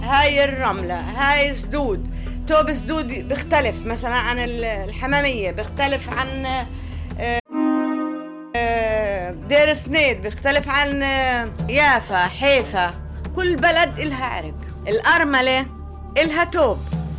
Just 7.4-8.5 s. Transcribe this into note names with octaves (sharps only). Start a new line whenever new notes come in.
F3 C4 D#4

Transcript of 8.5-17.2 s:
دير سنيد بيختلف عن آه، يافا حيفا. كل بلد إلها عرق. الأرملة إلها توب.